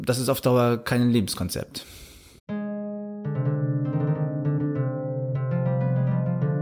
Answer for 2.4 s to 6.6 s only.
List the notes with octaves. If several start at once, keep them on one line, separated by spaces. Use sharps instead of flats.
G#3
D3
C3
D3
C4
D#3
D3
D#3
D3
D3
D3
C3
C3
F3
G3
B3
G#3
F3 G3
F3
D3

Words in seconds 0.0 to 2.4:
das ist auf Dauer kein Lebenskonzept.